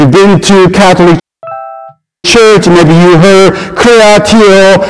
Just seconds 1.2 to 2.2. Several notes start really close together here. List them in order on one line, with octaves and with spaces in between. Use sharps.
E5 E6 G5